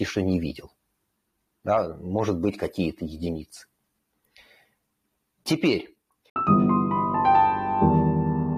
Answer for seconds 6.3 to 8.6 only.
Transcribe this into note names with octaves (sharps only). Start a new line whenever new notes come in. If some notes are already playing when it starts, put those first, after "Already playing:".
E6
G1 G2 E3 G3 B3 D#6
C6
B5
A5
G5
A5
E2 D#3 G3